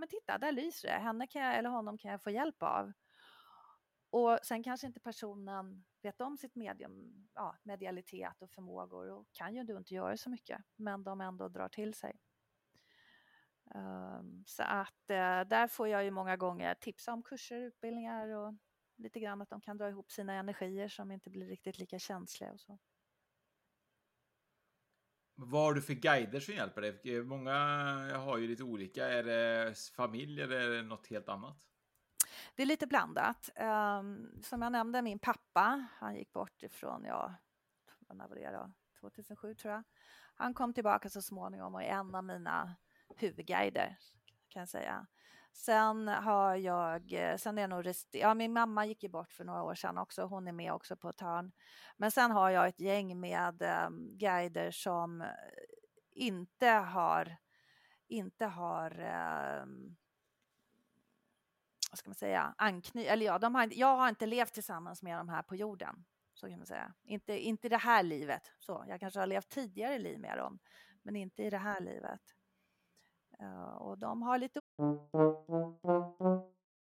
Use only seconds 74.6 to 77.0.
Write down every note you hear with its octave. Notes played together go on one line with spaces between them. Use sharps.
D3
D#3
E3
F3
F#3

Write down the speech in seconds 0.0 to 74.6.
men titta, där lyser det, henne kan jag, eller honom kan jag få hjälp av. Och sen kanske inte personen vet om sitt medium, ja, medialitet och förmågor och kan ju inte göra så mycket, men de ändå drar till sig. Ehm, så att eh, där får jag ju många gånger tipsa om kurser, utbildningar och lite grann att de kan dra ihop sina energier som inte blir riktigt lika känsliga och så. Vad har du för guider som hjälper dig? Många har ju lite olika. Är det familj eller är det något helt annat? Det är lite blandat. Ehm, som jag nämnde, min pappa, han gick bort ifrån, ja, när var det då? 2007 tror jag. Han kom tillbaka så småningom och är en av mina huvudguider kan jag säga. Sen har jag, eh, sen är nog, rest, ja min mamma gick ju bort för några år sedan också, hon är med också på ett hörn. Men sen har jag ett gäng med um, guider som eh, inte har, inte har um, vad ska man säga, ankny eller ja, de har, jag har inte levt tillsammans med de här på jorden. Så kan man säga. Inte, inte i det här livet. Så, jag kanske har levt tidigare liv med dem, men inte i det här livet. Eh, och de har lite